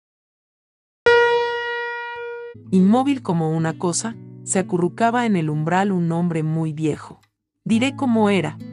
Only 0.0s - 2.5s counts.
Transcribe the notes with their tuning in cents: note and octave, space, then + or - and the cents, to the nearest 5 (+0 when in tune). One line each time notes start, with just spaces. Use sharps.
A#4 +30